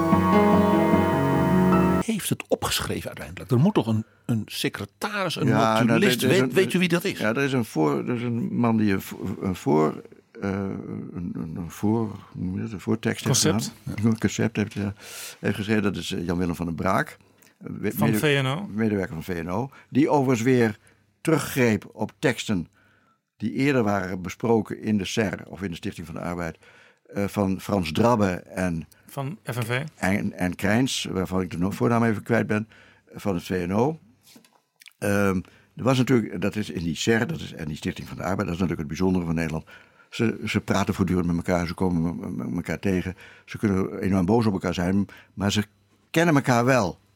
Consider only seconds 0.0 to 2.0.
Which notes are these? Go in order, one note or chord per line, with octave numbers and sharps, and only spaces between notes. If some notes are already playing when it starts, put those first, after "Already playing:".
Already playing: F#2 E3 C#6
F#2
G#3
F#2
E3
F#2
C#3
E2
F#3
E2 E6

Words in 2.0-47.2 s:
heeft het opgeschreven uiteindelijk? Er moet toch een, een secretaris, een nou, notulist, er is weet, een- weet u wie dat is? Ja, er is een, voor, er is een man die een, voor- een voor... eh, een, een, voor, hoe noem je dat, een voortekst heeft Concept. gedaan. Een concept heeft, eh, heeft geschreven. Dat is eh, Jan-Willem van den Braak. Van VNO. Medewerker van VNO. Die overigens weer teruggreep op teksten die eerder waren besproken in de SER of in de Stichting van de Arbeid. eh, van Frans Drabbe en Van FNV. en, en Krijns, waarvan ik de voornaam even kwijt ben, van het VNO. Ehm, er was natuurlijk, dat is in die SER, dat is, en die Stichting van de Arbeid, dat is natuurlijk het bijzondere van Nederland. Ze, ze praten voortdurend met elkaar, ze komen me- me- elkaar tegen. Ze kunnen enorm boos op elkaar zijn, maar ze kennen elkaar wel.